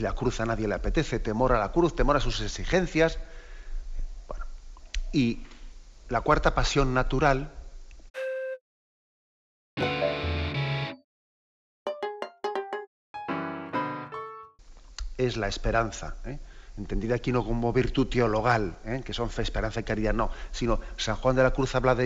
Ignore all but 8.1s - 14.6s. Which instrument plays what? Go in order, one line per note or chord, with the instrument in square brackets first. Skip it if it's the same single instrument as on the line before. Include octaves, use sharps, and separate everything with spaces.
[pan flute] C5
[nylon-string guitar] D2 B4 F#5 [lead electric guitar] D3 F4 [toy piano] C#4 E6
[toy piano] D5 E5
[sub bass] E2
[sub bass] C#3 [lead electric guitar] C#4 E4
[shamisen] D5
G#4
F5
G#4
G4
G#4
[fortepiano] G#5
F#2 E3 F#3 G3 C#4 E4
A#1 B2 D3 C5 B5
A4 C#6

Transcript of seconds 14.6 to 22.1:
es la esperanza, ¿eh? entendida aquí no como virtud teologal, ¿eh? que son fe, esperanza y caridad, no, sino San Juan de la Cruz habla de